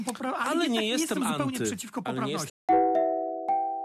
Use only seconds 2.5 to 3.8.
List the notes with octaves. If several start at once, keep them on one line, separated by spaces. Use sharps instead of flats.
E4 G4 B4 F#5
E5
G5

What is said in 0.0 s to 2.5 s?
poprawą, ale, Ale nie, jednak jestem zupełnie anty. przeciwko ale nie poprawności.